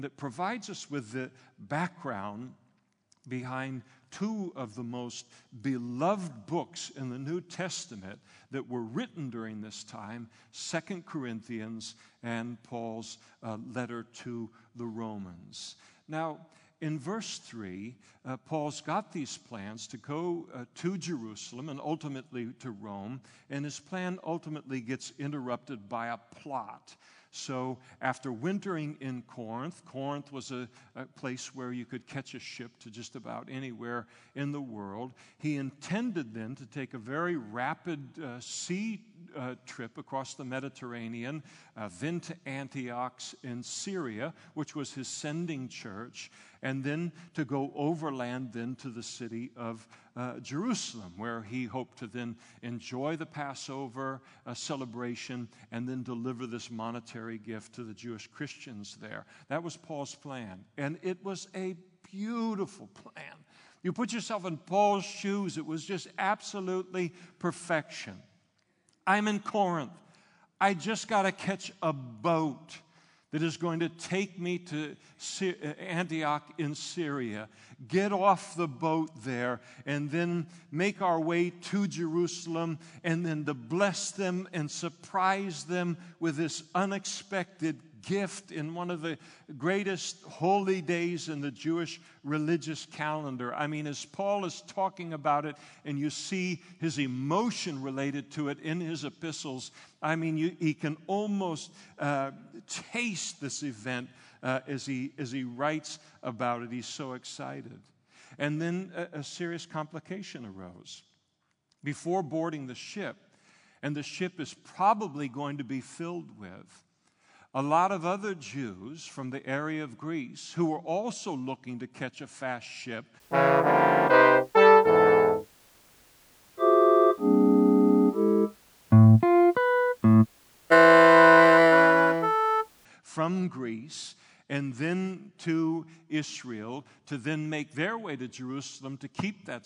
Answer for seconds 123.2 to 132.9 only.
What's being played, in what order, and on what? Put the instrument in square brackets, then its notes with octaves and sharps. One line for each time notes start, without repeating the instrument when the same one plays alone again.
[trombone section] C#3 E3
D3 F3 G3 A#3 C#4 E4
C3 D#4 G4 B4 C5
G3 A4
E2 G#2 E3 A4
[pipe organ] F4 F#4 G#4 C5 E5 D6
G3 A#3 C4 D4 G#4
G#3 E4 G4 A4
[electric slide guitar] A2
F4
B4
A2
[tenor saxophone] E3 [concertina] B4 C5
[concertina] C#4 B4
A4